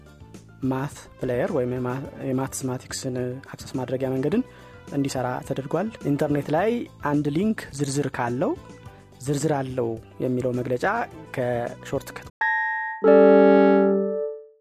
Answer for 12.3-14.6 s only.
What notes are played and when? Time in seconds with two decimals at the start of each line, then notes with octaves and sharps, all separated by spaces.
12.41 A5 G#6 A#6
13.04 G3 C#4 A4 D5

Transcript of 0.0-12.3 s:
Math Player ወይም የ mathematics ን access ማድረጊያ መንገድን እንዲሰራ ተደርጓል። ኢንተርኔት ላይ አንድ link ዝርዝር ካለው ዝርዝር አለው የሚለው መግለጫ ከ shortcut